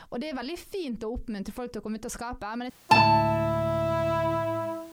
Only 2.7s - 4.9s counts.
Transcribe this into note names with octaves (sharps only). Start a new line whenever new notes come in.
D2 A2 G#3 E4 A5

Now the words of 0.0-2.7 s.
Og det er veldig fint å oppmuntre folk til å komme ut og skape, men